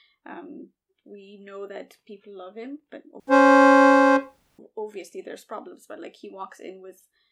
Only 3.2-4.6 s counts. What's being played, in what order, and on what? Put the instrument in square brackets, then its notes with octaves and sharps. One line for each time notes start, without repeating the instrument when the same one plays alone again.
[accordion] C#4 C5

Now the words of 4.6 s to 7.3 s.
obviously there's problems. But like he walks in with